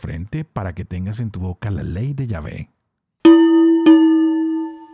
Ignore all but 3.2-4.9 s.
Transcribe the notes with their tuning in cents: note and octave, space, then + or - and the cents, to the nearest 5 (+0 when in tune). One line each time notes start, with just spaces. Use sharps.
E4 +0
E4 -45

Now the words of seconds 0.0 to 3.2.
frente para que tengas en tu boca la ley de Yahvé.